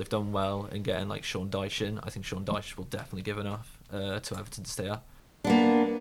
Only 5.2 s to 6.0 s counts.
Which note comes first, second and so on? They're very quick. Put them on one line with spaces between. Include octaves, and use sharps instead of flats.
D4 B3 A#3